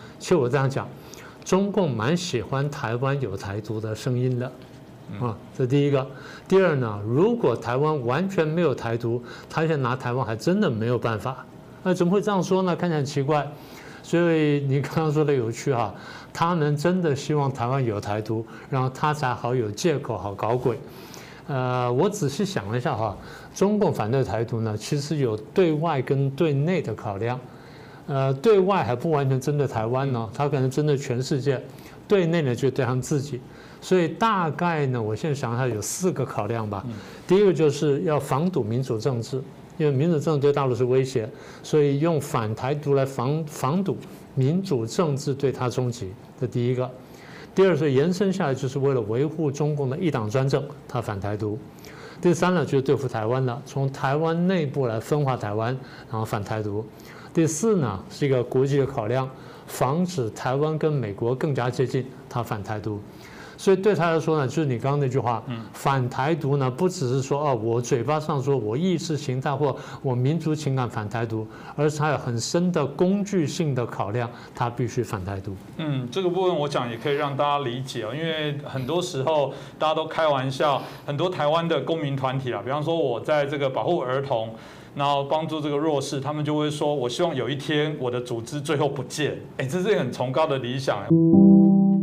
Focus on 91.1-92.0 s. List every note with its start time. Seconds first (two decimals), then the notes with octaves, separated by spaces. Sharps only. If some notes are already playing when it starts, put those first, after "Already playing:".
Already playing: E3
91.33 G3